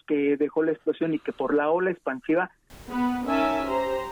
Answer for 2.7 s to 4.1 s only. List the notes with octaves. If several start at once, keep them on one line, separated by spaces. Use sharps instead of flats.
B3 B4
C#4 D#4 A#4 E5 G#5 A5
G4 C5 A#5